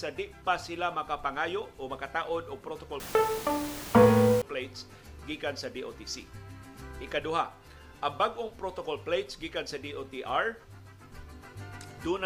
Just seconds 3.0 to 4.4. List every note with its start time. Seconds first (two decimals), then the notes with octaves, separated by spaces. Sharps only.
3.15 A4
3.47 D4
3.95 A2 A#3 A#4 B4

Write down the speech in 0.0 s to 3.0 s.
sa di pa sila makapangayo o makataod og protocol